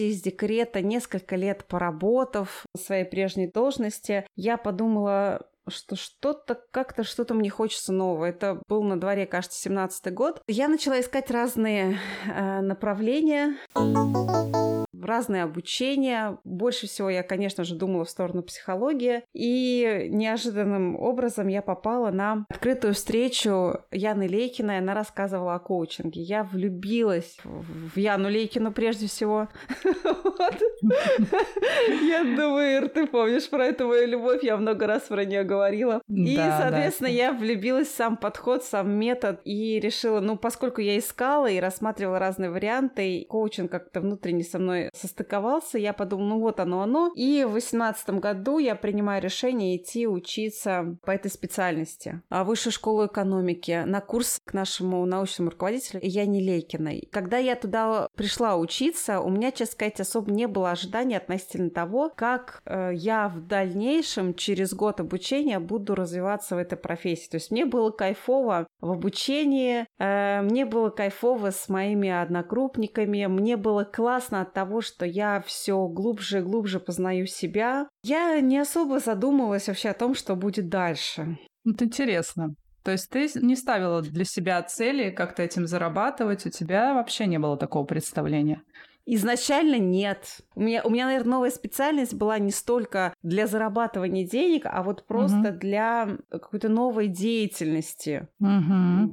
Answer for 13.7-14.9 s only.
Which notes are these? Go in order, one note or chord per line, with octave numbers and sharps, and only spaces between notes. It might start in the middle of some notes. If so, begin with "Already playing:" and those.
A2 A3 C#4 B4 E5
A4 C#5
F#4 B4
F#4
E4 A4
E4 A4